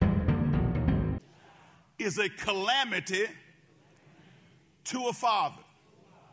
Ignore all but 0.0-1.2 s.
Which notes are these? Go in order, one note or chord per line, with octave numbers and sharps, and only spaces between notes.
E2 G2 G3 G#3
D3 F3 G3 A#3
A#1 E2 B2
D#2
G#1 G3 C4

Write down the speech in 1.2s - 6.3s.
is a calamity to a father.